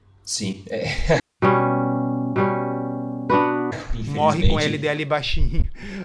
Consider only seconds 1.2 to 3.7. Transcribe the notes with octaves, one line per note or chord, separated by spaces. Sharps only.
B2 G3 C#4
B2 G3 C#4
B3 D4 F#4 B4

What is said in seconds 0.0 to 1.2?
Sim, é,